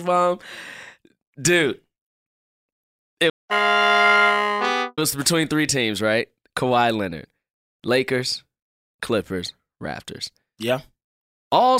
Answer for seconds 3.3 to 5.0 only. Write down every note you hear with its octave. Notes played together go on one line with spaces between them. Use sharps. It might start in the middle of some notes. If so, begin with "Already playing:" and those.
G#3 F5
B3 G4 G#4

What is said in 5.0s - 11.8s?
was between three teams, right? Kawhi Leonard, Lakers, Clippers, Raptors. yeah. All